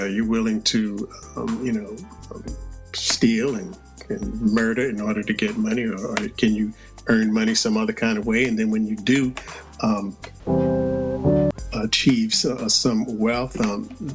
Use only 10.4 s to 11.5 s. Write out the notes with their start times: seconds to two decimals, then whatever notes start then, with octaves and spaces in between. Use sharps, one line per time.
10.46 E2 C3 E3 G3 C5
11.23 D2 D3 F#3 D5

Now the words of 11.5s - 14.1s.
achieve uh, some wealth, um,